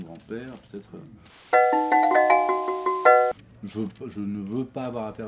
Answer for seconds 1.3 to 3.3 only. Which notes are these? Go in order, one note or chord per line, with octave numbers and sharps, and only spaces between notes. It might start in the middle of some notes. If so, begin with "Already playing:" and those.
B4 D#5 F#5
D#4
D#4 F#5
F5
F#4 D#5 F#5
F#4 F5 G#5
F#4
F#4
F#4
B4 D#5 F#5